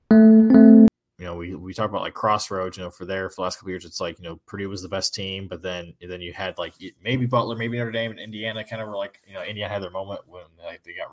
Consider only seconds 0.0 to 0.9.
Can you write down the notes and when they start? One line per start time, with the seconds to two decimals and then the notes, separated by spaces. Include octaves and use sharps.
0.11 A3
0.50 A3 C4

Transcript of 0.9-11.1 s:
You know, we we talk about like crossroads. You know, for there for the last couple years, it's like you know Purdue was the best team, but then then you had like maybe Butler, maybe Notre Dame, and Indiana kind of were like you know Indiana had their moment when like they got